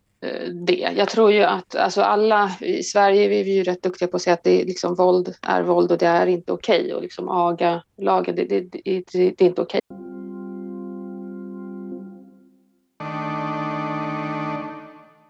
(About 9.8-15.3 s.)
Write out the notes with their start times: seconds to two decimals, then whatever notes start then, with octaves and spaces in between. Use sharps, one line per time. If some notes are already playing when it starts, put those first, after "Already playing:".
9.90 G3 C4 F4
13.00 D#3 A3 D4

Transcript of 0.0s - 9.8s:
eh, det. Jag tror ju att alltså alla i Sverige vi är vi ju rätt duktiga på att säga att det är liksom våld är våld och det är inte okej. Okay. Och liksom aga-lagen, det, det, det, det är inte okej.